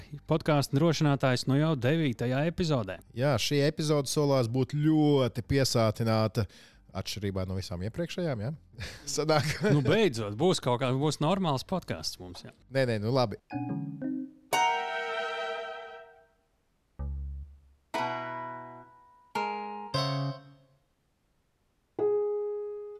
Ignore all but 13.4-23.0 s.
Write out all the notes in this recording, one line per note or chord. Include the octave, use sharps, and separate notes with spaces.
B2 C#4 D4 F#5 G#5 D#7
D3 E3 F#3 G#3 C#4
C4 D#4
A#4 E5 F#5 G5 A#5
C#2
B2 E4 B4 F#5 A#5
G#3 A#4
C#3 C5 C#5 E5 F#5
G#4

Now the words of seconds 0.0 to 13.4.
Podkāstu drošinātājs no jau 9. epizodē. Jā, šī epizode solās būt ļoti piesātināta. Atšķirībā no visām iepriekšējām, ja? Sadāk. nu, beidzot, būs kaut kāds būs normāls podkāsts mums. Jā. Nē, nē, nu labi.